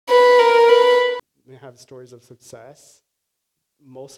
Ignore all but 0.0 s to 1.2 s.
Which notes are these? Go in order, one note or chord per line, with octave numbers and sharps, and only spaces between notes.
B4
A#4
B4